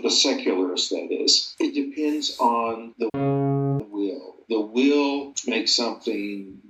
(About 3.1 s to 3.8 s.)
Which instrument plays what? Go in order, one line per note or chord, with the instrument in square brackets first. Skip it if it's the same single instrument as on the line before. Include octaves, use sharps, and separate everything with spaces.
[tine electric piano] C#3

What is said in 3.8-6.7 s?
will. The will makes something